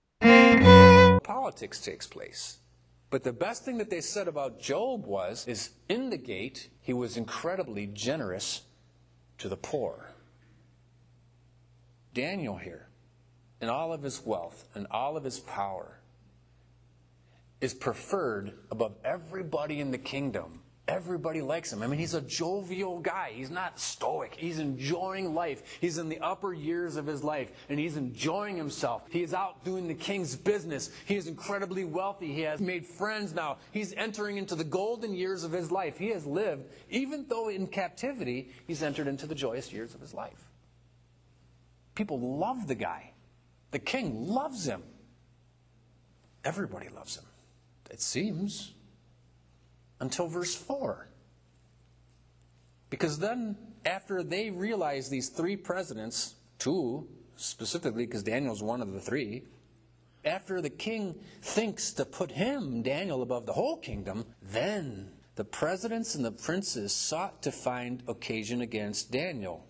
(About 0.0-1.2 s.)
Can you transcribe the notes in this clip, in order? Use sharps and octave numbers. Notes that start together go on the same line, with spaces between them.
A#3 C4
F#2 B4